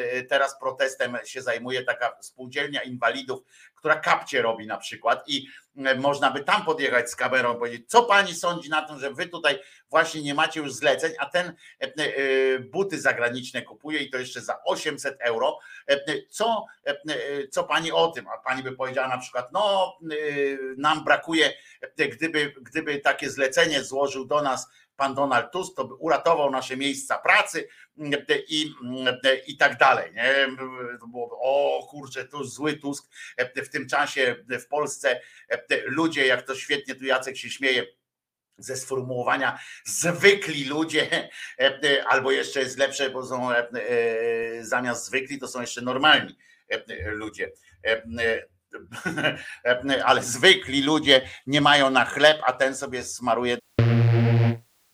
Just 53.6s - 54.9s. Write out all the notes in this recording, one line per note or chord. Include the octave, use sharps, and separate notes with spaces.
A#2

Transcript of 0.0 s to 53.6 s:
teraz protestem się zajmuje taka spółdzielnia inwalidów, która kapcie robi na przykład i można by tam podjechać z kamerą i powiedzieć, co pani sądzi na tym, że wy tutaj właśnie nie macie już zleceń, a ten buty zagraniczne kupuje i to jeszcze za 800 euro. Co, co pani o tym? A pani by powiedziała na przykład, no nam brakuje, gdyby, gdyby takie zlecenie złożył do nas pan Donald Tusk, to by uratował nasze miejsca pracy i, i tak dalej. Nie? To o kurczę, to zły Tusk. W tym czasie w Polsce ludzie, jak to świetnie tu Jacek się śmieje, ze sformułowania zwykli ludzie, albo jeszcze jest lepsze, bo są zamiast zwykli, to są jeszcze normalni ludzie ale zwykli ludzie nie mają na chleb, a ten sobie smaruje.